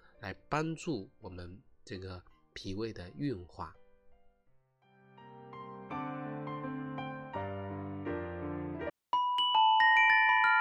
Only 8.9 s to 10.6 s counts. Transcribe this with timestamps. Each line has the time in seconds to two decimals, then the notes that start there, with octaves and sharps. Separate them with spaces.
9.13 B5
9.38 F#7
9.55 A5
9.80 A#6
9.97 D7
10.10 A6
10.29 B5
10.44 F6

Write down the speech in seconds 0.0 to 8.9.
来帮助我们这个脾胃的运化。